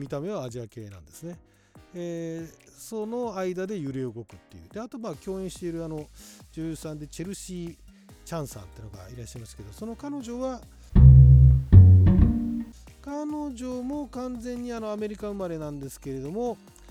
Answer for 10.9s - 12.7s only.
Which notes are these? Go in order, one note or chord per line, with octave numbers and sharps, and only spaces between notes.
C#2 C3
F#2
F#3 F4
A#3 D4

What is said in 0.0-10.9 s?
見た目はアジア系なんですね、えー、その間で揺れ動くっていう。であとまあ共演しているあの女優さんでチェルシー・チャンさんっていうのがいらっしゃいますけどその彼女は